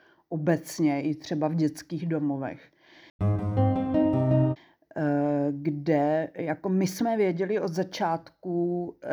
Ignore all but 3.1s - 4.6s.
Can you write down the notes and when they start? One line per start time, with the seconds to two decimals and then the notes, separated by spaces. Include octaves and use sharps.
3.21 G#2
3.39 G#2
3.57 C4
3.76 C4
3.94 D#4
4.13 C3
4.31 D#4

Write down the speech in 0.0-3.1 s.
obecně, i třeba v dětských domovech,